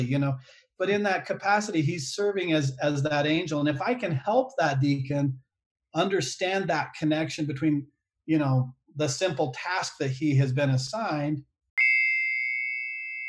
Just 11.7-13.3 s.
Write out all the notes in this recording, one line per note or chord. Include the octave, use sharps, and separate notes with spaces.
C7 C#7 E7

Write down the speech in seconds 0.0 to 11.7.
you know. But in that capacity he's serving as as that angel. And if i can help that deacon understand that connection between you know the simple task that he has been assigned